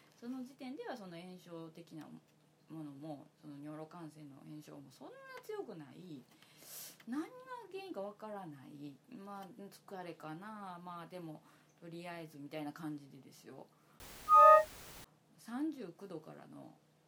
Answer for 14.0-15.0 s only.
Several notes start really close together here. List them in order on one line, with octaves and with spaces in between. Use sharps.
D#6 A5 D5 D#5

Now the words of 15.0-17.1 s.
39度からの